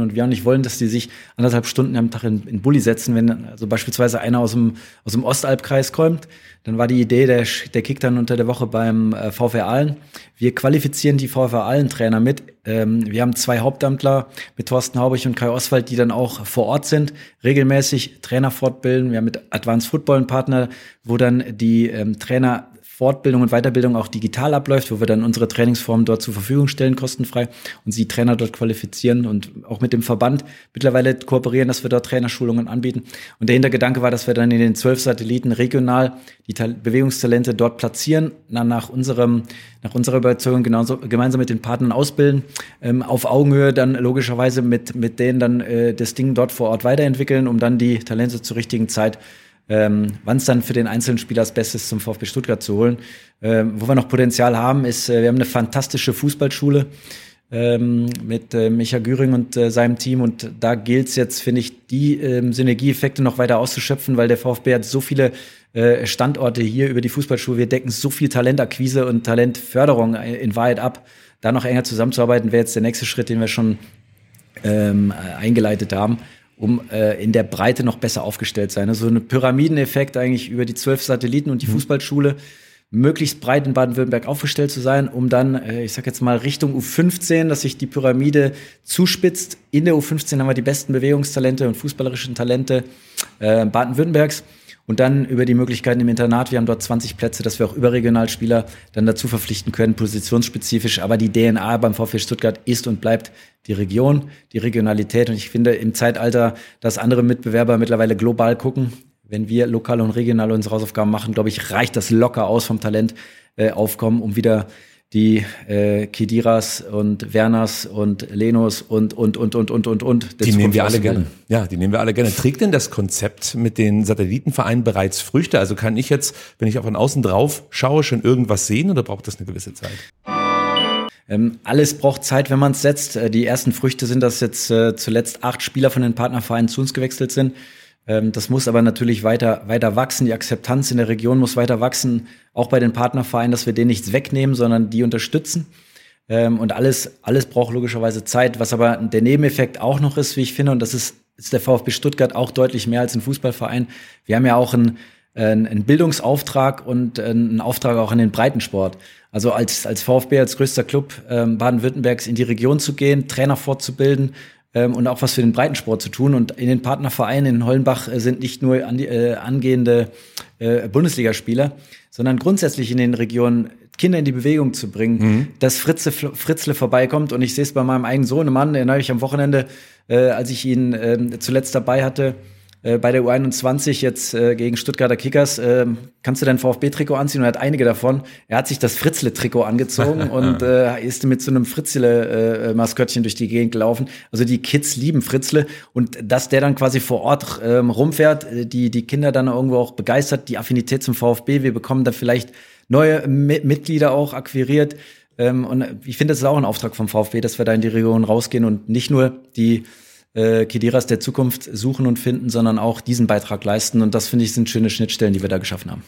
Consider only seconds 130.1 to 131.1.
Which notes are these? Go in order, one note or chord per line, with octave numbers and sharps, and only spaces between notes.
G#2 E3 B3 D4 D6
A3 C4 F#7